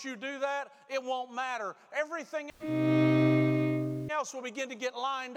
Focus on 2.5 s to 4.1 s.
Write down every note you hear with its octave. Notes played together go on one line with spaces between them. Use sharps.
C3 D#4